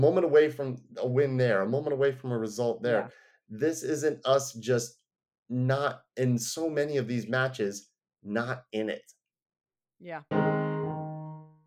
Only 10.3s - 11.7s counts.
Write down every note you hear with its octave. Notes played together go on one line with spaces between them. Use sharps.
D#3 G#3 C4
D#3